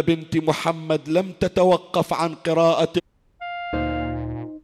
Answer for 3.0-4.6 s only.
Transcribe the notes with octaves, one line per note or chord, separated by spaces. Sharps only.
F5
D2 A#2 D#4 C5